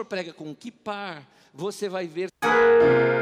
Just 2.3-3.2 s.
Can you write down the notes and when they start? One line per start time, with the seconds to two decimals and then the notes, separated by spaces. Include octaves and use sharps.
2.42 A#3 G#4 A#4 B4 F#5 G#5
2.80 C3 F4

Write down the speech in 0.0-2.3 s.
prega com kippah, você vai ver